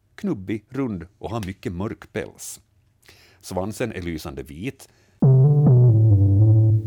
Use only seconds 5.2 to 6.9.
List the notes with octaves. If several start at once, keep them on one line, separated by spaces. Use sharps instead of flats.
C3
D3
B2
A2
G2
A2